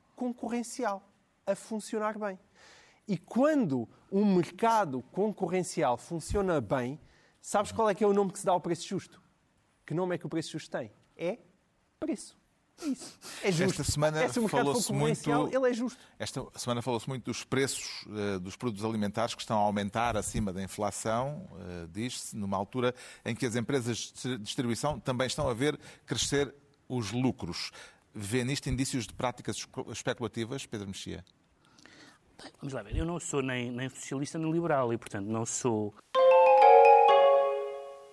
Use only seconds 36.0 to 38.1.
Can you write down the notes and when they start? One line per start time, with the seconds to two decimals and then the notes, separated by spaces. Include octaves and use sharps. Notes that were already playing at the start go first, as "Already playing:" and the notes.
36.15 C5 F5 C6
36.31 A5
36.46 G#5
36.58 G#5
36.62 A#4 C#5 F#5 G5
36.85 G#5
37.08 G#4 C#5 F5 C#6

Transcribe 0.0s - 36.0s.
concorrencial a funcionar bem. E quando um mercado concorrencial funciona bem, sabes qual é que é o nome que se dá ao preço justo? Que nome é que o preço justo tem? É preço. É isso. É justo. Esta semana é, falou-se muito- ele é justo. Esta semana falou-se muito dos preços eh, dos produtos alimentares que estão a aumentar acima da inflação, eh, diz-se, numa altura em que as empresas de distribuição também estão a ver crescer os lucros. Vê nisto indícios de práticas especulativas, Pedro Mexia? Vamos lá ver, eu não sou nem, nem socialista nem liberal e, portanto, não sou.